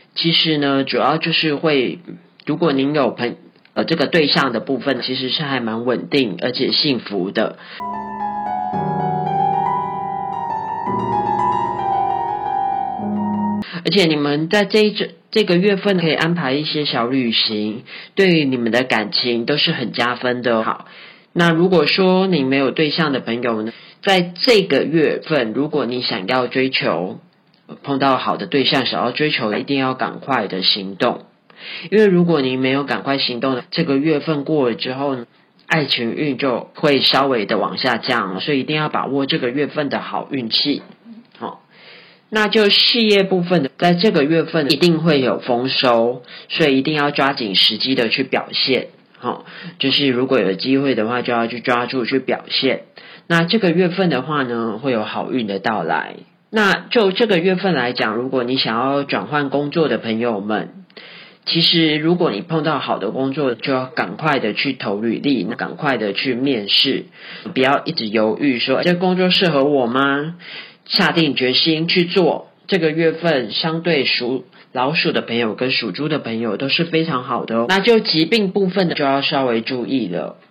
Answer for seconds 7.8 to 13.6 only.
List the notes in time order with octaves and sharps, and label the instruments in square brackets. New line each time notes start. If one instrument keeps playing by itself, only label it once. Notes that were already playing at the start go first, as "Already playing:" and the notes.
Already playing: [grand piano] C2 G#3 F5 B5
A5
G#5
F#5
F#2 D#3 G3 G#5
F#5
G5
G#5
A#5
B5
A#5
A5
A#5
C2 A#2 F#3 B5
A#5
G#5
A5
B5
A#5
A#5
G5
F#5
A#5
G#5
G5
F#5
G#2 F3 G#3
A#5
A#5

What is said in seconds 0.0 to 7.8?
其实呢主要就是会，如果您有朋呃，这个对象的部分其实是还蛮稳定而且幸福的，